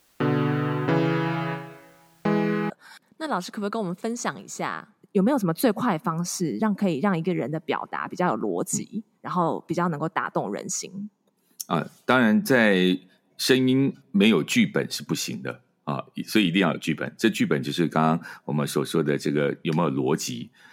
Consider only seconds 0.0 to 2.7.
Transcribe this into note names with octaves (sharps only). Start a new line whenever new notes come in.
B2 D3
C#3 E3
E3 G#3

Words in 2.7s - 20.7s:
啊、那老师可不可以跟我们分享一下，有没有什么最快的方式，让可以让一个人的表达比较有逻辑，然后比较能够打动人心？啊，当然，在声音没有剧本是不行的啊，所以一定要有剧本。这剧本就是刚刚我们所说的这个有没有逻辑？